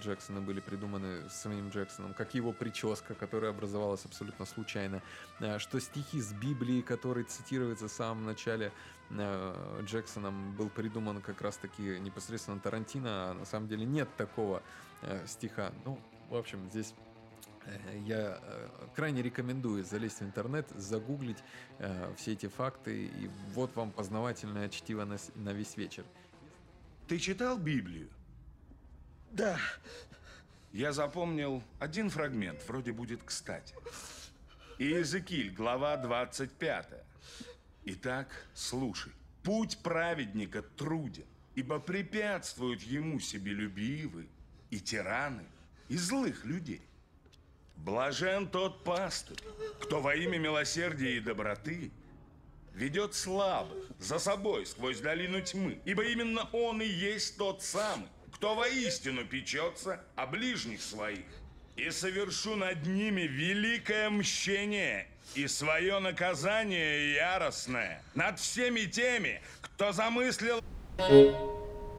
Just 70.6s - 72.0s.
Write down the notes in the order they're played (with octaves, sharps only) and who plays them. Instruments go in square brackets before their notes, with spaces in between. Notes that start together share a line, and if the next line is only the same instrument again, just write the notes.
[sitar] F#3
[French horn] C#3 [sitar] G#3